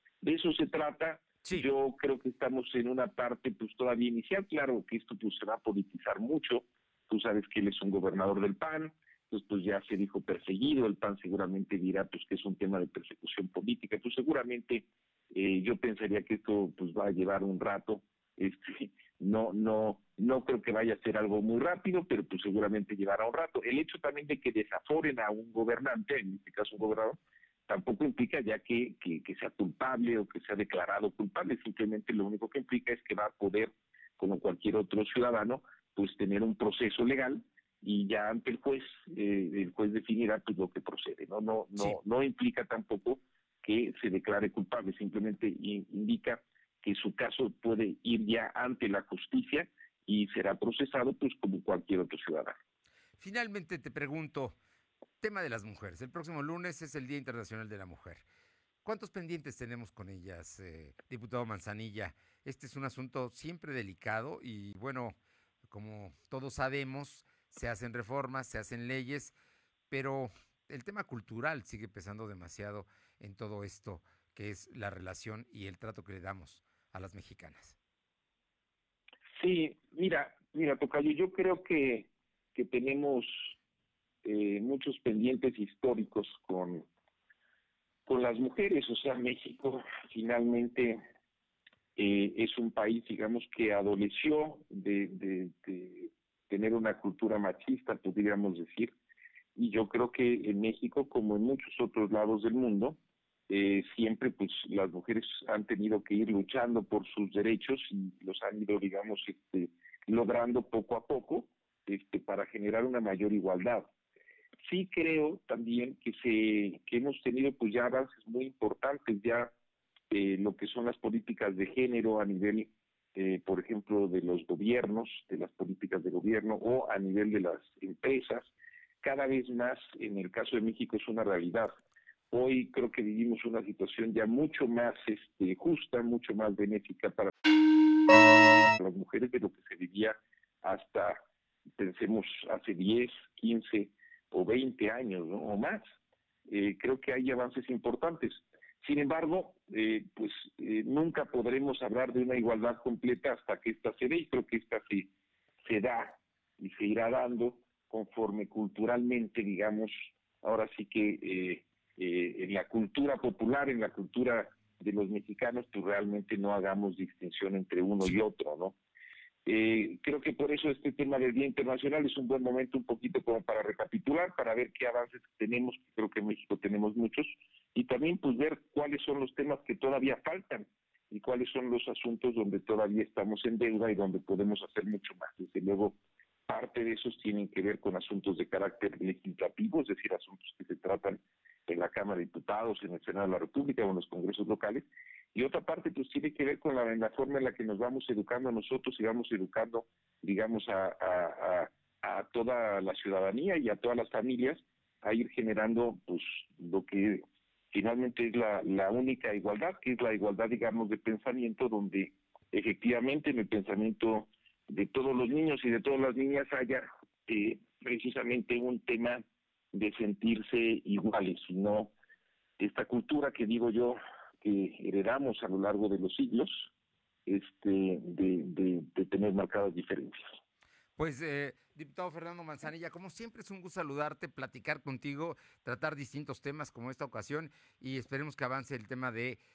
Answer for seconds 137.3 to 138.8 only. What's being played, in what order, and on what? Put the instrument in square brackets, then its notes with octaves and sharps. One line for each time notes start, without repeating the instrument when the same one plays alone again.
[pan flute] D#4
[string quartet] A2 E5 E6 [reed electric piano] C#5 B5 [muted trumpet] A#5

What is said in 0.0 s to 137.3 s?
De eso se trata. Yo creo que estamos en una parte pues todavía inicial. Claro que esto pues se va a politizar mucho. Tú sabes que él es un gobernador del PAN, entonces pues ya se dijo perseguido. El PAN seguramente dirá pues que es un tema de persecución política. Pues seguramente eh, yo pensaría que esto pues va a llevar un rato. Este, no, no, no creo que vaya a ser algo muy rápido, pero pues seguramente llevará un rato. El hecho también de que desaforen a un gobernante, en este caso un gobernador, tampoco implica ya que, que, sea culpable o que sea declarado culpable, simplemente lo único que implica es que va a poder, como cualquier otro ciudadano, pues tener un proceso legal y ya ante el juez, eh, el juez definirá pues lo que procede, ¿no? No, no, no implica tampoco que se declare culpable, simplemente indica que su caso puede ir ya ante la justicia y será procesado pues como cualquier otro ciudadano. Finalmente te pregunto, Tema de las mujeres. El próximo lunes es el Día Internacional de la Mujer. ¿Cuántos pendientes tenemos con ellas, eh, diputado Manzanilla? Este es un asunto siempre delicado y bueno, como todos sabemos, se hacen reformas, se hacen leyes, pero el tema cultural sigue pesando demasiado en todo esto que es la relación y el trato que le damos a las mexicanas. Sí, mira, mira, Tocayo, yo creo que, que tenemos eh, muchos pendientes históricos con, con las mujeres, o sea, México finalmente eh, es un país, digamos, que adoleció de, de, de tener una cultura machista, podríamos decir, y yo creo que en México, como en muchos otros lados del mundo, eh, siempre pues las mujeres han tenido que ir luchando por sus derechos y los han ido digamos este logrando poco a poco este para generar una mayor igualdad sí creo también que se que hemos tenido pues ya avances muy importantes ya eh, lo que son las políticas de género a nivel eh, por ejemplo de los gobiernos de las políticas de gobierno o a nivel de las empresas. Cada vez más en el caso de México es una realidad. Hoy creo que vivimos una situación ya mucho más este, justa, mucho más benéfica para